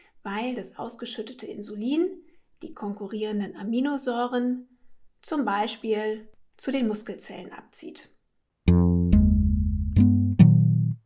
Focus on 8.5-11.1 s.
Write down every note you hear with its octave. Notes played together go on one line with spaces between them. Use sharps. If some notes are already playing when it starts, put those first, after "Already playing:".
F2
F#1 D#2 G#3
G2 G#3 B3
A#2 D#3 F#3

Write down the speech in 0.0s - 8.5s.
weil das ausgeschüttete Insulin die konkurrierenden Aminosäuren zum Beispiel zu den Muskelzellen abzieht.